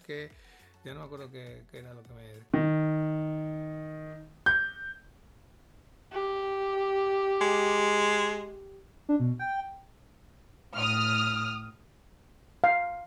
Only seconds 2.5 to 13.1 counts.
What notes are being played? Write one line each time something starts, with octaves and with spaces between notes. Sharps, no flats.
D#3
G6
G4
G#3
D4
B2
G5
A2 D#6 F6
F5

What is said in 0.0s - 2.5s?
que ya no me acuerdo qué, era lo que me.